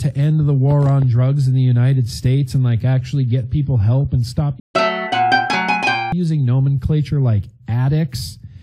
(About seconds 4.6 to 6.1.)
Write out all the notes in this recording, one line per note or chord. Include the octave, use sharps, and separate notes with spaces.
F#3 A3 E5
A#2 F#5
G5
F#3 A3 G#5
G#5
G#5
A#2 G5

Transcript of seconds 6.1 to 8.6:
using nomenclature like addicts.